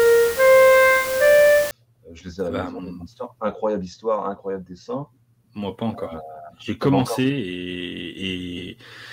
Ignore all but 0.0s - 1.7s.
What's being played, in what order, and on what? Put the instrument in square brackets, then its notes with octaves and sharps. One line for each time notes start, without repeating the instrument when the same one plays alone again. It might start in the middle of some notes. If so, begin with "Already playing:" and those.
Already playing: [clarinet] A#4
C5
D5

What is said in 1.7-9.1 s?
Euh, je les ai à la maison, les monsters. Incroyable histoire, incroyable dessin. Moi, pas encore. Euh, j'ai commencé et,